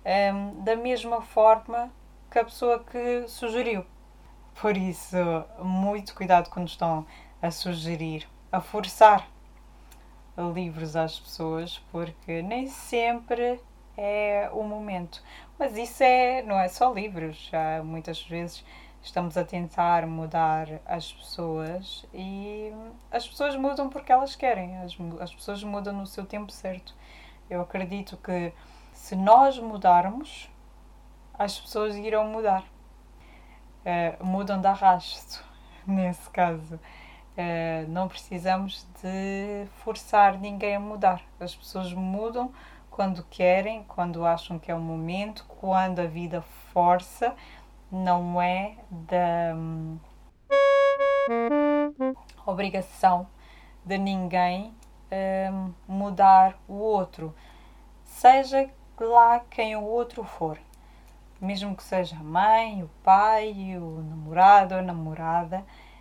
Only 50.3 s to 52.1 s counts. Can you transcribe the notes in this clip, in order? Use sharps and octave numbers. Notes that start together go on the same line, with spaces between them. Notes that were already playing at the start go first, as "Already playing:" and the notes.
C#5
C#5
A#3
D4
C4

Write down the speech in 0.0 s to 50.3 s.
um, da mesma forma que a pessoa que sugeriu. Por isso, muito cuidado quando estão a sugerir, a forçar livros às pessoas, porque nem sempre é o momento. Mas isso é, não é só livros, já muitas vezes estamos a tentar mudar as pessoas e as pessoas mudam porque elas querem, as, as pessoas mudam no seu tempo certo. Eu acredito que se nós mudarmos, as pessoas irão mudar. Uh, mudam de arrasto, nesse caso. Uh, não precisamos de forçar ninguém a mudar. As pessoas mudam quando querem, quando acham que é o momento, quando a vida força não é da um,